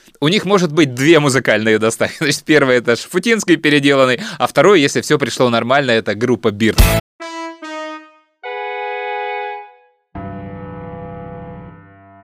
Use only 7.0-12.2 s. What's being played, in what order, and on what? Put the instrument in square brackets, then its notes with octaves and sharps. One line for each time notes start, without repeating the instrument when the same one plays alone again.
[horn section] E4
D#4
G#4 B4 F#5 G#5
[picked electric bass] D1 C2 F#3 [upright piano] G2 [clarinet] E3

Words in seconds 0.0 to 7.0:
У них может быть две музыкальные доставки. Значит, первое это Шафутинский переделанный, а второе, если все пришло нормально, это группа Бирт.